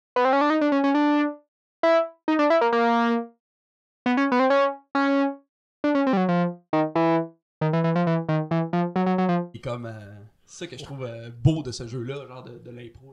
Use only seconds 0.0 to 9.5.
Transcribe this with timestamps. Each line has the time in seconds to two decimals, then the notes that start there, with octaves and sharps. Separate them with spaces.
0.16 B3
0.25 C4
0.33 C#4
0.41 D4
0.50 D#4
0.61 D4
0.72 C#4
0.84 C#4
0.95 D4
1.83 E4
2.28 D#4
2.39 D4
2.50 E4
2.61 A#3
2.72 A#3
4.06 B3
4.17 C#4
4.32 B3
4.40 C4
4.50 C#4
4.95 C#4
5.84 D4
5.95 C#4
6.07 C4
6.13 G3
6.17 F#3
6.29 F3
6.73 D#3
6.95 E3
7.61 D#3
7.73 E3
7.84 E3
7.95 F3
8.07 E3
8.29 D#3
8.51 E3
8.73 F3
8.96 F#3
9.06 F#3
9.18 F#3
9.29 F3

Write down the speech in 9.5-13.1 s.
est comme. euh, c'est ça que je trouve euh, beau de ce jeu-là, genre de, de l'impro.